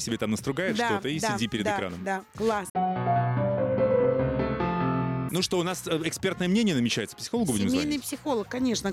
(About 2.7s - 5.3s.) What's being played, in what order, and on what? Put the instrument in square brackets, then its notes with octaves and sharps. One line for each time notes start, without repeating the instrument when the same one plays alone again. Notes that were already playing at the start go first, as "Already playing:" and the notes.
[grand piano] F#3 [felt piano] F#5
[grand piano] B2
[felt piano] F5
[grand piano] B2
[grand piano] G2 [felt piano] D5
[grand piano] G#1 [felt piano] C5
[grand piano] A3 [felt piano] C5
[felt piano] B4
[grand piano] C3 [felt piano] C5
[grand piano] C#2
A3
F3
C3
C3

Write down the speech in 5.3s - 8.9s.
Ну что, у нас э, экспертное мнение намечается. Психологу будем Семейный звонить? психолог, конечно,